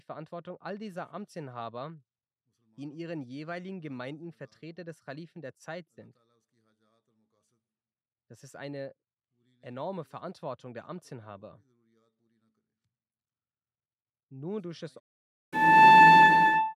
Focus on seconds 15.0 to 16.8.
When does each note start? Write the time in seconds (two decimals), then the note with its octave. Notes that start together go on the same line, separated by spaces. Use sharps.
15.58 A5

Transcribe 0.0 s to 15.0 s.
Verantwortung all dieser Amtsinhaber, in ihren jeweiligen Gemeinden Vertreter des Khalifen der Zeit sind. Das ist eine enorme Verantwortung der Amtsinhaber. Nur durch das